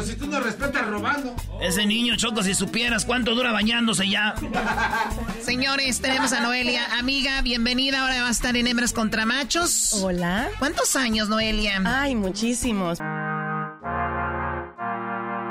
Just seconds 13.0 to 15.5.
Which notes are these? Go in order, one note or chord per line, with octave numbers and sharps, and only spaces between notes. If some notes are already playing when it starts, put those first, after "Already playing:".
Already playing: D#3 G#3 D#4
D#2 C#3 F3 A#3 F4
A#2 G3 A#3 F4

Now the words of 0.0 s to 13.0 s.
si tú no respetas robando. Ese niño, Choco, si supieras cuánto dura bañándose ya. Señores, tenemos a Noelia. Amiga, bienvenida. Ahora va a estar en Hembras contra Machos. Hola. ¿Cuántos años, Noelia? Ay, muchísimos,